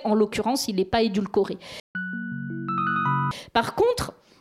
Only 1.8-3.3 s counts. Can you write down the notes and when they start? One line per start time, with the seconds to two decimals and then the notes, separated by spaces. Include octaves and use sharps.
1.95 F#3 F#6
2.13 A#3
2.32 C#3
2.50 E4
2.68 F#3 E6
2.78 D#6
2.87 A#3 F#6
2.96 D#6
3.05 C#3 B5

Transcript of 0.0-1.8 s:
En l'occurrence, il n'est pas édulcoré.